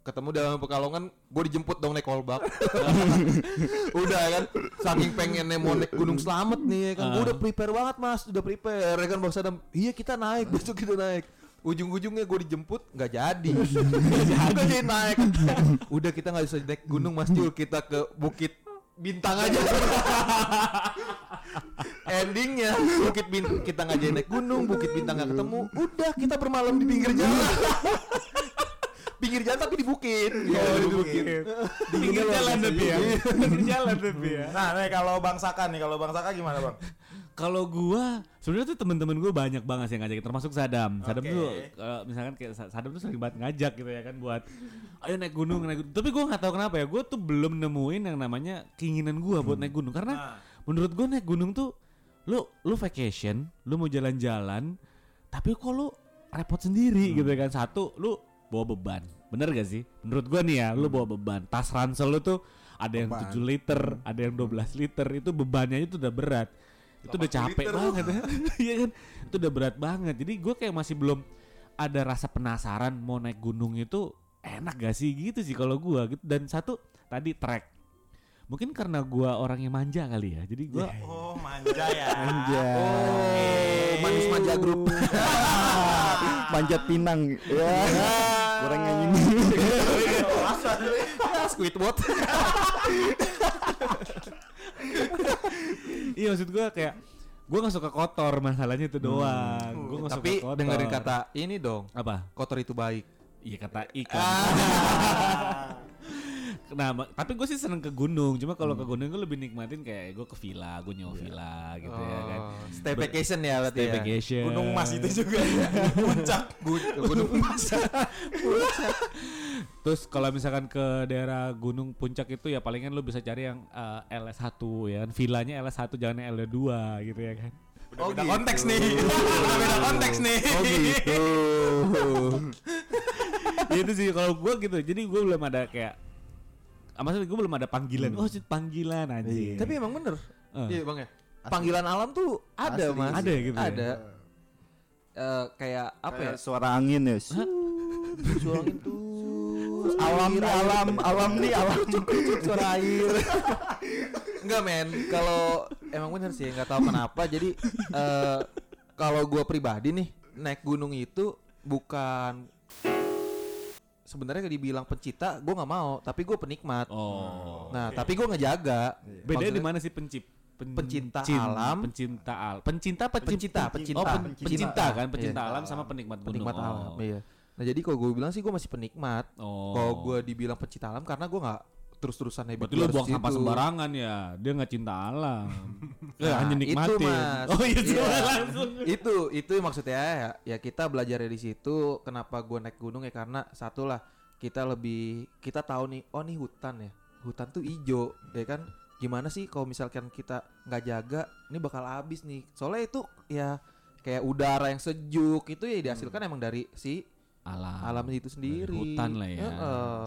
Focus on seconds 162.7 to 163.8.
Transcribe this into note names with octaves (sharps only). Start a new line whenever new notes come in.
E4 F#4 G#4 C#5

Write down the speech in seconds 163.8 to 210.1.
sebenarnya dibilang pencinta, gua nggak mau, tapi gua penikmat. Oh. Nah, tapi gua ngejaga. Bedanya di mana sih pencip? pen- Pencinta cin- alam. pencinta al, pencinta cin- Pencinta, pen- pencinta. oh, pen- Pencinta. pencinta kan, pencinta Iya. alam sama penikmat gunung. penikmat Oh. alam iya nah jadi kalau gue bilang sih gue masih penikmat Oh. kalau gue dibilang pecinta alam karena gue nggak terus-terusan hebat Berarti lu buang sampah sembarangan ya. Dia nggak cinta alam. Dia Nah, hanya nikmatin. itu mas Oh iya, Iya. langsung. itu itu maksudnya ya, ya kita belajar dari situ kenapa gue naik gunung ya karena satu lah kita lebih kita tahu nih oh nih hutan ya hutan tuh ijo ya kan gimana sih kalau misalkan kita nggak jaga ini bakal habis nih soalnya itu ya kayak udara yang sejuk itu ya dihasilkan emang dari si Alam. alam itu sendiri Dari hutan lah ya. Heeh.